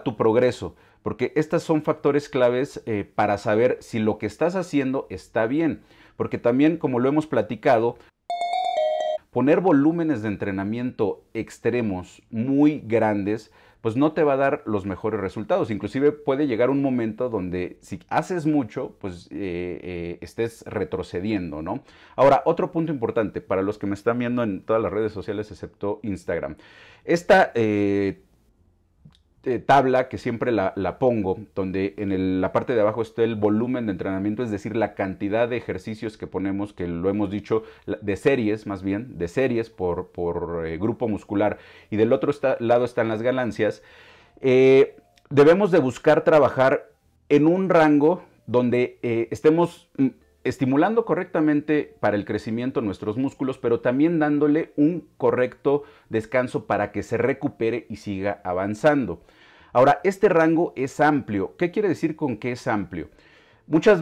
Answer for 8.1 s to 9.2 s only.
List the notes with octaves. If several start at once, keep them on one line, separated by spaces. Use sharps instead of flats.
F5
F5
F#5
F5
D#5
D#5